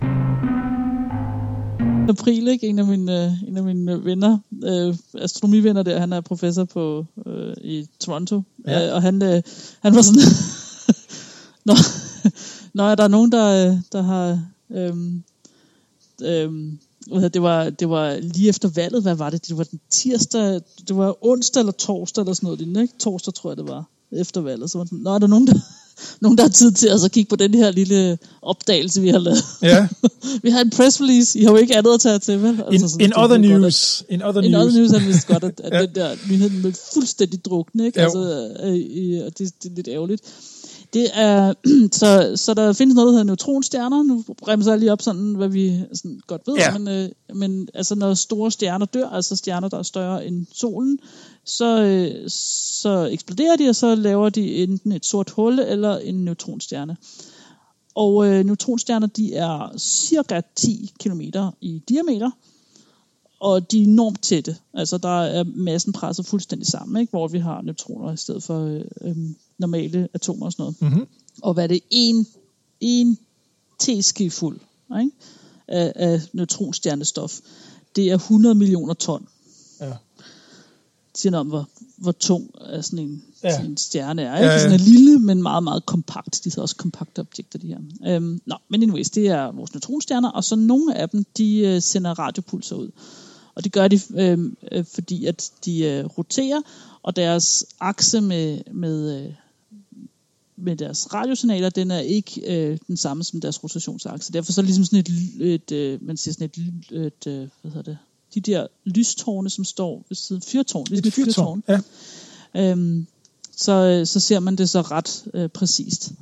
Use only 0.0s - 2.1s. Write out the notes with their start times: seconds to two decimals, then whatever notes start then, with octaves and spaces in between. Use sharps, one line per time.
0.02 C3 F#3 C4
0.43 B3 C4
1.10 G#1
1.79 D#2 B2 A#3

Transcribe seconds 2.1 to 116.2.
april, ikke? En af mine, øh, en af mine venner, øh, astronomivenner der, han er professor på øh, i Toronto, Ja. øh, og han, øh, han var sådan, Nå, når der er nogen, der, øh, der har, hvad hedder det, var, det var lige efter valget, hvad var det? Det var den tirsdag, det var onsdag eller torsdag eller sådan noget, ikke? Torsdag tror jeg det var, efter valget. Så var det Nå, er der nogen, der, nogen, der har tid til at så kigge på den her lille opdagelse, vi har lavet? Ja. vi har en press release, I har jo ikke andet at tage til, vel? In, sådan, in other news. In other at, in news. other news det vist godt, at, at Ja. den der nyhed blev fuldstændig drukne, ikke? Jo. Altså, øh, øh, det, det er lidt ærgerligt. Det er, så, så der findes noget, der hedder neutronstjerner. Nu bremser jeg lige op sådan, hvad vi sådan godt ved. Ja. Men, øh, men altså, når store stjerner dør, altså stjerner, der er større end solen, så, øh, så eksploderer de, og så laver de enten et sort hul eller en neutronstjerne. Og øh, neutronstjerner, de er cirka 10 km i diameter, og de er enormt tætte. Altså der er massen presset fuldstændig sammen, ikke? hvor vi har neutroner i stedet for øh, øh, normale atomer og sådan noget. Mm-hmm. Og hvad er det? En, en teskefuld ikke? Af, af neutronstjernestof. Det er 100 millioner ton. Ja. Det siger noget om, hvor, hvor tung er sådan en, Ja. sådan en stjerne er. Ja, Ikke? ja. Sådan en lille, men meget, meget kompakt. De hedder også kompakte objekter, de her. Øhm, nå, men anyways, det er vores neutronstjerner, og så nogle af dem, de øh, sender radiopulser ud. Og det gør de, øh, øh, fordi at de øh, roterer, og deres akse med, med, øh, med deres radiosignaler, den er ikke øh, den samme som deres rotationsakse. Derfor så er det ligesom sådan et, et øh, man siger sådan et, et øh, hvad hedder det, de der lystårne, som står ved siden, fyrtårn, ligesom Et fyrtårn. Ja. Øhm, så, øh, så ser man det så ret øh, præcist.